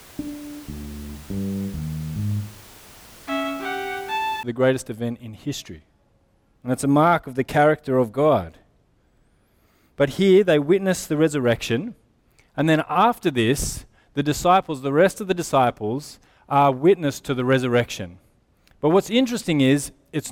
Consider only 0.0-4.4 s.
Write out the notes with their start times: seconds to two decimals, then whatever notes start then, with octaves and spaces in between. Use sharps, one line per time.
0.19 D4
0.68 D2
1.30 G2
1.74 D#2
2.16 G#2
3.28 C#4 E5
3.60 G4 F#5
4.08 A5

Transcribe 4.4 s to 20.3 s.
the greatest event in history. And it's a mark of the character of God. But here they witness the resurrection. And then after this, the disciples, the rest of the disciples, are witness to the resurrection. But what's interesting is it's